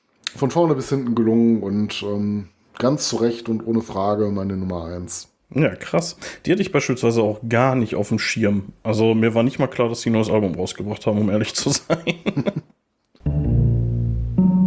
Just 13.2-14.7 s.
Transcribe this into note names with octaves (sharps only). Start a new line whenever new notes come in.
D2
A#1
F#3